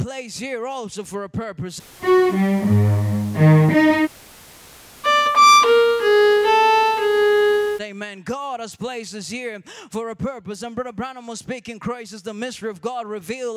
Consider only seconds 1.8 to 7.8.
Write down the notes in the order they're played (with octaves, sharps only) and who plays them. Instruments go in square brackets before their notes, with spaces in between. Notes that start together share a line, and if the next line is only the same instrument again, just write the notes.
[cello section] F#4
G3
G#2
D#3
D#4
[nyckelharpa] D5
D6
A#4
G#4
A4
G#4